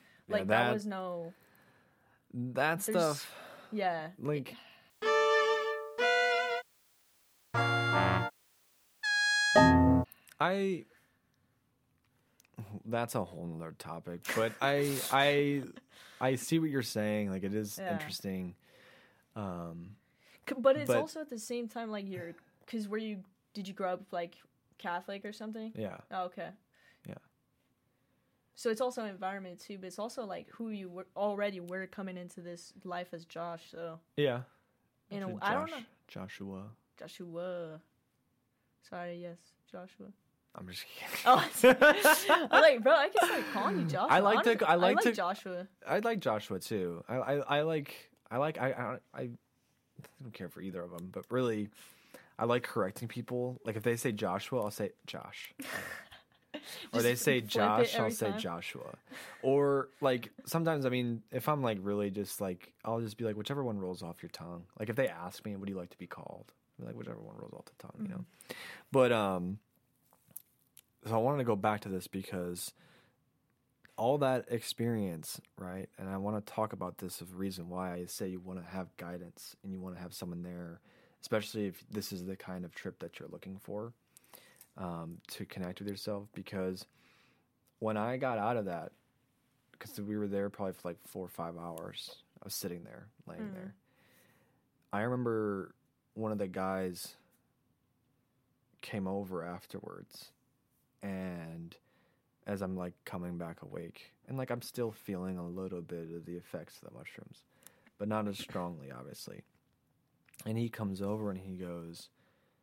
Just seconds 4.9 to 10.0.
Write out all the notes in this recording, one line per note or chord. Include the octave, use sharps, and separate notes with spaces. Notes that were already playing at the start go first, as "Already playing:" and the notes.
A4 D5
B4 F5
A#2 A#3 C#4 F5
F#2 A#3 D4
G#5
F2 B2 E3 C4 D#5 A5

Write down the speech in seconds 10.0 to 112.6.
I. That's a whole nother topic, but I I I see what you're saying. Like it is Yeah. interesting. Um but it's but- also at the same time like you're because were you did you grow up like Catholic or something Yeah, oh, okay yeah, so it's also environment too but it's also like who you were already were coming into this life as Josh so yeah. you know Josh- I don't know Joshua. Joshua. Sorry, yes, Joshua. I'm just kidding. Oh, I'm like, bro, I can start calling you Joshua. I like to- Honestly, I like to- Joshua. I like Joshua too. I, I, I like I like I, I I don't care for either of them, but really, I like correcting people. Like if they say Joshua, I'll say Josh. or they say Josh, I'll say time. Joshua. Or like sometimes, I mean, if I'm like really just like, I'll just be like, whichever one rolls off your tongue. Like if they ask me, what do you like to be called? I'll be like whichever one rolls off the tongue, you know. Mm-hmm. But um, so I wanted to go back to this because all that experience, right? And I want to talk about this of reason why I say you want to have guidance and you want to have someone there, especially if this is the kind of trip that you're looking for um, to connect with yourself. Because when I got out of that, because we were there probably for like four or five hours, I was sitting there, laying there. I remember one of the guys came over afterwards and as I'm like coming back awake, and like I'm still feeling a little bit of the effects of the mushrooms, but not as strongly, obviously. And he comes over and he goes,